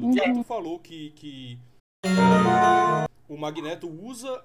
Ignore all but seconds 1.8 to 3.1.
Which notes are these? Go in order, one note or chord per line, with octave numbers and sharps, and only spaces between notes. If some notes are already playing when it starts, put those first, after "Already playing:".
F#3 F5
B1 F#2 A#4
A3 D#5
F4 F#5
A3
D#3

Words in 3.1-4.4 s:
o Magneto usa